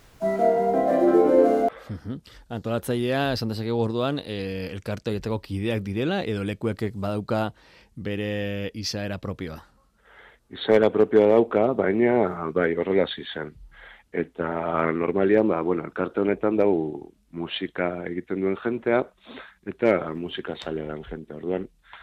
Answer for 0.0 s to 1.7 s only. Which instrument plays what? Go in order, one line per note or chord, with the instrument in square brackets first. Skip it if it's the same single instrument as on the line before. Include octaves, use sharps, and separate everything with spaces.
[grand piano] G3 [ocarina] E5
[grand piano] A#3 [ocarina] F5
[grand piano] G3 [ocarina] F5
[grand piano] C4 [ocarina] E5
[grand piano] C4 [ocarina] D5
[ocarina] F4
[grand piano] C4
[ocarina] A4
[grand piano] D4 [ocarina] C5
[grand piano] A3 [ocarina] F5